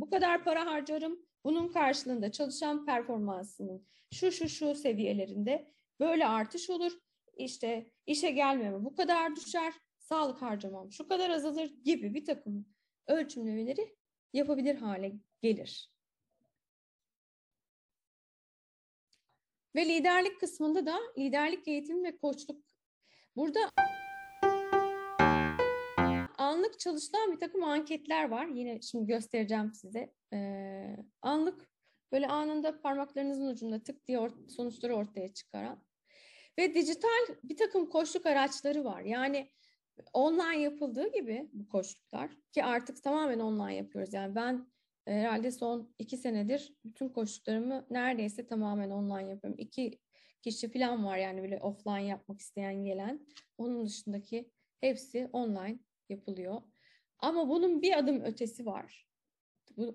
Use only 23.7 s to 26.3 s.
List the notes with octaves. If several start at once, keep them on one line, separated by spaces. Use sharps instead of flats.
G5
G4
G4
D#2
B4
F2